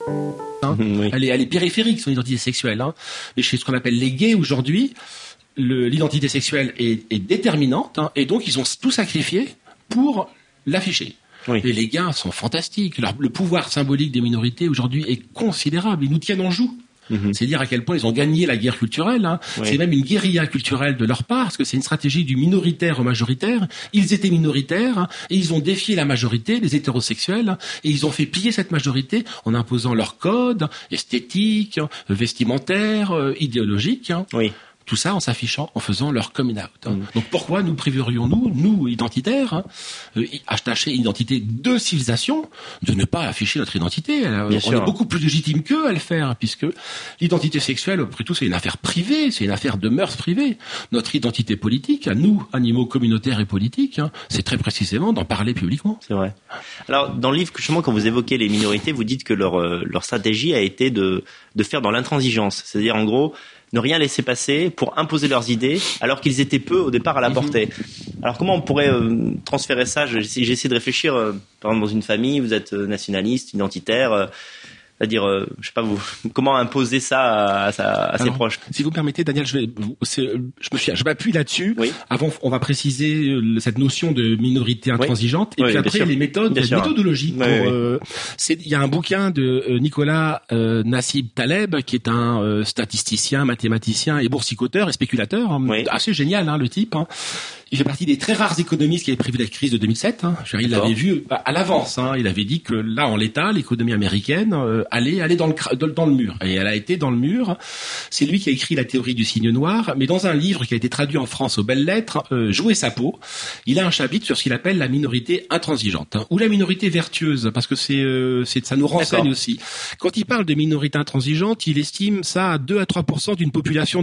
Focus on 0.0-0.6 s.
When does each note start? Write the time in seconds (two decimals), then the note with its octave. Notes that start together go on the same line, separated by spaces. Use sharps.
0.01 A#4
0.07 D3 G3 B4
0.39 A4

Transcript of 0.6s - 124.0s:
Hein. Elle, est, elle est périphérique son identité sexuelle. Hein. Mais chez ce qu'on appelle les gays aujourd'hui, l'identité sexuelle est, est déterminante, hein, et donc ils ont tout sacrifié pour l'afficher. Oui. Et les gains sont fantastiques. le pouvoir symbolique des minorités aujourd'hui est considérable. Ils nous tiennent en joue. Mhm. C'est dire à quel point ils ont gagné la guerre culturelle. Hein. C'est même une guérilla culturelle de leur part, parce que c'est une stratégie du minoritaire au majoritaire. Ils étaient minoritaires hein, et ils ont défié la majorité, les hétérosexuels, hein, et ils ont fait piller cette majorité en imposant leurs codes esthétiques, vestimentaires, euh, idéologiques. Oui. Tout ça en s'affichant, en faisant leur coming out. Hein. Mm. Donc pourquoi nous priverions-nous, nous identitaires, hein, euh, attacher une identité de civilisation, de ne pas afficher notre identité? On est beaucoup plus légitime qu'eux à le faire, puisque l'identité sexuelle, après tout, c'est une affaire privée, c'est une affaire de mœurs privées. Notre identité politique, à nous, animaux communautaires et politiques, hein, c'est très précisément d'en parler publiquement. C'est vrai. Alors, dans le livre, justement, quand vous évoquez les minorités, vous dites que leur, euh, leur stratégie a été de, de faire dans l'intransigeance. C'est-à-dire, en gros, ne rien laisser passer pour imposer leurs idées alors qu'ils étaient peu au départ à la mhm. portée. Alors comment on pourrait euh, transférer ça? J'essaie de réfléchir, euh, par exemple dans une famille, vous êtes euh, nationaliste, identitaire, C'est-à-dire, euh, je sais pas vous, comment imposer ça à, à, ses proches Si vous me permettez, Daniel, je, vais, je me suis, je m'appuie là-dessus. Oui. Avant, on va préciser euh, cette notion de minorité intransigeante, et puis après les méthodes, les méthodologies. Euh, il y a un bouquin de Nicolas Nassib Taleb, qui est un statisticien, mathématicien et boursicoteur et spéculateur, hein, assez génial, hein, le type. Hein. Il fait partie des très rares économistes qui avaient prévu la crise de 2007. Hein. Il l'avait vu bah, à l'avance. Hein. Il avait dit que là, en l'état, l'économie américaine euh, allait aller dans le, dans le mur. Et elle a été dans le mur. C'est lui qui a écrit la théorie du signe noir. Mais dans un livre qui a été traduit en France aux belles lettres, euh, Jouer sa peau, il a un chapitre sur ce qu'il appelle la minorité intransigeante hein, ou la minorité vertueuse, parce que c'est, euh, ça nous renseigne aussi. Quand il parle de minorité intransigeante, il estime ça à 2 à 3% d'une population